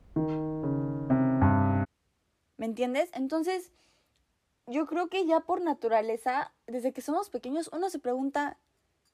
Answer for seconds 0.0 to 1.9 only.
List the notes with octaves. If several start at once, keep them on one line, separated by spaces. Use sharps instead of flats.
D#3
C#3
C3
G2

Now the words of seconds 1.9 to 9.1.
¿Me entiendes? Entonces, yo creo que ya por naturaleza, desde que somos pequeños, uno se pregunta,